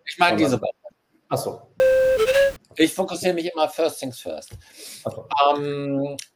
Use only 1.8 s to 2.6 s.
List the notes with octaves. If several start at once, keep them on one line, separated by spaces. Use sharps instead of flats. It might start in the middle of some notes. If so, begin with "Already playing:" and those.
Already playing: C5
A4
C5
C#5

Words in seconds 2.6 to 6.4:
Ich fokussiere mich immer first things first. So. Ähm,